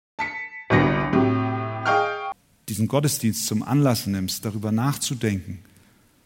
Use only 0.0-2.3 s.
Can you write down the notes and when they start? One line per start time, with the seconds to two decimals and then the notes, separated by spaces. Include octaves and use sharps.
0.19 A5 B6 C#7
0.70 G1 C2 F#3 B3 A#6 C#7
1.13 A2 C3 F#3 G4
1.86 G#4 D#5 F5 G5 C#6 F6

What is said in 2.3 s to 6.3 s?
diesen Gottesdienst zum Anlass nimmst, darüber nachzudenken